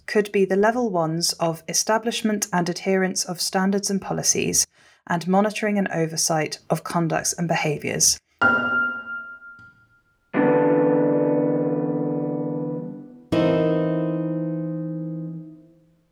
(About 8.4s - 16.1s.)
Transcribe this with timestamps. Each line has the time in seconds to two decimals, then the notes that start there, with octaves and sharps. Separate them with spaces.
8.42 F6
10.34 D3 E3 G3 B3 D4
13.32 E3 B3 C4 D#4 E4 A#4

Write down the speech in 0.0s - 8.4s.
could be the level ones of establishment and adherence of standards and policies, and monitoring and oversight of conducts and behaviours,